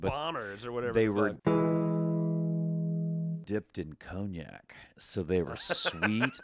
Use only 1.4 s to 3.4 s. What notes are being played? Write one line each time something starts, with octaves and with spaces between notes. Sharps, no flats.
E3 G#3